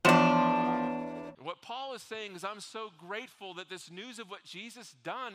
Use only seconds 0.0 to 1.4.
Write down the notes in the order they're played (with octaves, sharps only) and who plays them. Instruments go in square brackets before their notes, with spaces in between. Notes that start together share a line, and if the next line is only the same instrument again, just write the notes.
[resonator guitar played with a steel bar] E2 D4 [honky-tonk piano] F3 C6 E7 [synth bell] B3 C#5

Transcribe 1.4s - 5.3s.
What Paul is saying is, I'm so grateful that this news of what Jesus done